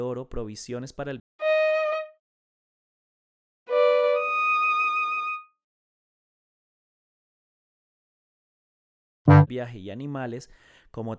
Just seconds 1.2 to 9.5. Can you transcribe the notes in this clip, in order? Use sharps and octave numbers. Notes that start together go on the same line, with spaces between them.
D#5
B4 D5
D#6
G2 D3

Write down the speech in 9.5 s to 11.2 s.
viaje y animales, como